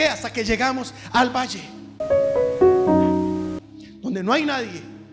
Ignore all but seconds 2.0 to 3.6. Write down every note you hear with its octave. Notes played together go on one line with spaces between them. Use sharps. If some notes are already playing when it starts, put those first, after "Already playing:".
Already playing: D#5
C#5
B4
F#4
F#2 F#3 D#4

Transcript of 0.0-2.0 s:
Hasta que llegamos al valle,